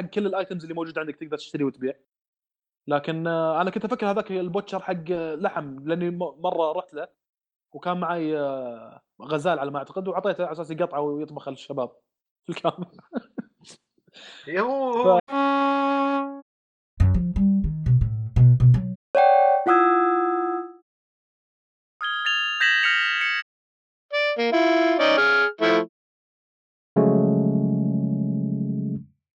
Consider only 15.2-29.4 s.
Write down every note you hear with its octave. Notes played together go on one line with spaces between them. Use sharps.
C#4
F#2
F3
G3
D#3
B2
A2
B2
B2
F#3
C#5 D5 F#5 G5
E4 F4 F#5 D#6 E6 G#6
D#6 F6 G#6 G7
G#6 A6 F7 G7
G6 G#6 A#6 B6 E7 F#7
F6 A#6 B6 C#7 F7
C#7
D5
A#3
E4 F4
C#4 D#4 D5
G#4 F6
F3 A3 E4
C#3 F3 F#3 G#3 A3 C#4